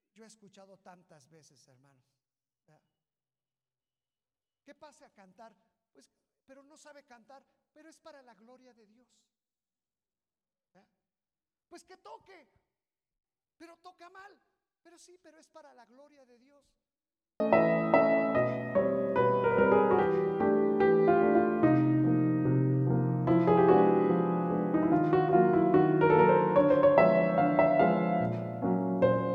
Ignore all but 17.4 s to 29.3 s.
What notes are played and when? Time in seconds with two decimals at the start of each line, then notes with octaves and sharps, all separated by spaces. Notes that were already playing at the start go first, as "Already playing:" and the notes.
Already playing: A3 C#4 D#5
17.52 E3 E5
17.93 A3 C#4 E5
18.34 B2 D#5
18.75 G3 C4 C#5
19.16 B2 B4
19.44 A#4
19.51 B4
19.57 G3 C4 A#4
19.72 G#4
19.91 F#4
19.98 E3 G4
20.40 A3 D4 G4
20.80 E3 G4
21.08 F4
21.22 A3 D4
21.35 F4
21.63 C3 D#4
22.04 F3 A#3
22.45 C3
22.87 F3 A#3
23.27 F3 E4
23.47 G#4
23.57 G4
23.68 G#3 B3 D4 F#4
24.09 F3
24.50 G#3 B3 D4
24.74 D#4
24.82 E4
24.91 D#3 F4
25.13 F#4
25.29 F#4
25.33 F#3 A#3 F4
25.53 E4
25.74 D#3 F#4
26.01 A#4
26.10 A4
26.16 F#3 A#3 A#4
26.29 C5
26.56 D3 C#5
26.70 C5
26.83 C#5
26.96 F3 G#3 B3 E5
27.38 D3 F5
27.59 E5
27.79 F3 G#3 B3 F5
28.20 A#2
28.62 F#3 A#3 C#4
29.02 A#2 C5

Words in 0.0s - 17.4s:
yo he escuchado tantas veces, hermanos. Vea. ¿Qué pasa a cantar? Pues, pero no sabe cantar, pero es para la gloria de Dios. ¿Vea? Pues que toque, pero toca mal. Pero sí, pero es para la gloria de Dios.